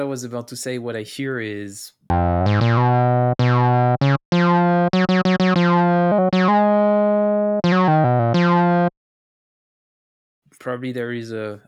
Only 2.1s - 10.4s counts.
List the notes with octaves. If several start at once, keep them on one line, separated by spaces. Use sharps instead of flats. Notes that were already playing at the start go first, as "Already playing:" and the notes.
Already playing: F2
F#2
G#2
A#2
B2
B2
C#3
F3
F#3
F#3
F#3
F#3
F3
G#3
F#3
F#3
G#3
F3
F#3
D#3
B2
A#2
F3